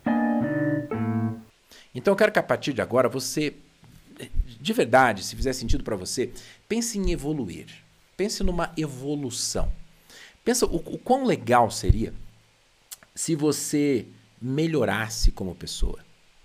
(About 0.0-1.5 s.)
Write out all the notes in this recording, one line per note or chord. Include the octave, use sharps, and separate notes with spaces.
A#3 B3 D4 D5 D#5 G#5
B2 D3 D#4 D5
A2 A#3 A4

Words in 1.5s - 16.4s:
Então eu quero que a partir de agora você, de verdade, se fizer sentido para você, pense em evoluir. Pense numa evolução. Pensa o, o quão legal seria se você melhorasse como pessoa,